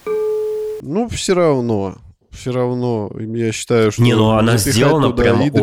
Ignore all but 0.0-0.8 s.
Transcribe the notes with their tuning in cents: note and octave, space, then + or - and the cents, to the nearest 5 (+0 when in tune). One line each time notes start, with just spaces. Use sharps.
A4 -45